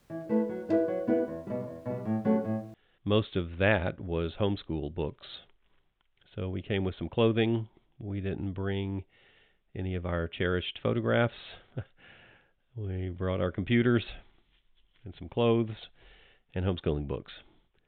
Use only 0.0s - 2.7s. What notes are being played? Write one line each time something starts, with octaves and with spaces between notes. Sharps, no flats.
E3
A3 E4 B4
F#3
B3 E4 G4 B4
F#3
B3 E4 G4 B4
E2
B2 G3
E2
B2 G3
A2
F#3 A3 C#4 G4
A2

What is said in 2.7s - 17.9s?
Most of that was homeschool books. So we came with some clothing. We didn't bring any of our cherished photographs. we brought our computers and some clothes and homeschooling books